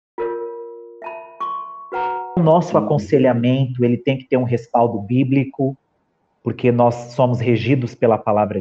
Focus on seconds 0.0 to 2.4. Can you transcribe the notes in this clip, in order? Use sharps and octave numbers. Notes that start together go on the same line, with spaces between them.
F4 A#4 C#5
E5 A5 B5
C6 C#6
F#4 B4 F#5 A#5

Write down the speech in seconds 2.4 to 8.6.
nosso uhum. aconselhamento ele tem que ter um respaldo bíblico, porque nós somos regidos pela palavra